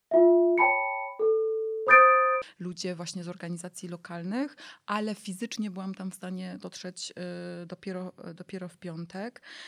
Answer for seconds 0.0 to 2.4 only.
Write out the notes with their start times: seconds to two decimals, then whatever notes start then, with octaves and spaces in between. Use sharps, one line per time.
0.11 F4 E5
0.58 C#5 G5 A5 B5 C#7
1.19 A4
1.87 C5 B5 D#6 G6 A6 D7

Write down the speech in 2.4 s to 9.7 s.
ludzie właśnie z organizacji lokalnych, ale fizycznie byłam tam w stanie dotrzeć e, dopiero, dopiero w piątek.